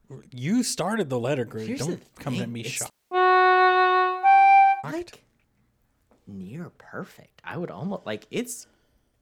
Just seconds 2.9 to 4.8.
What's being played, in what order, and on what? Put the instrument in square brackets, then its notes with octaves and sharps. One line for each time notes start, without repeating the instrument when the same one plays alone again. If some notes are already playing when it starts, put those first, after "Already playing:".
[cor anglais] F#4
[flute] G5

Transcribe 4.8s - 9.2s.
Like near perfect. I would almost like it's